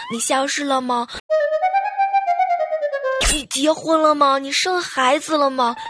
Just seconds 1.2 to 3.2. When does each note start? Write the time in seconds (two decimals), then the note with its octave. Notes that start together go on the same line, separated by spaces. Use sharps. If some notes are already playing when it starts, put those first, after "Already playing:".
1.29 D#5
1.40 D5
1.51 D#5
1.61 F#5
1.72 G5
1.83 G#5
1.97 G5
2.12 G5
2.26 F5
2.37 F#5
2.48 F5
2.58 D#5
2.70 D#5
2.80 D5
2.91 C#5
3.02 C5